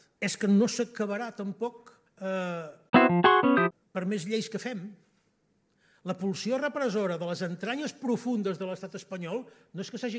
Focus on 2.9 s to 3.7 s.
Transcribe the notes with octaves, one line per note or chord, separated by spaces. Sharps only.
B3 C4 E4 F#4 C5
F3
F#4 G#4 F#5 C6 C#6
B3 C#4
F3 E4 G4 D#6 G6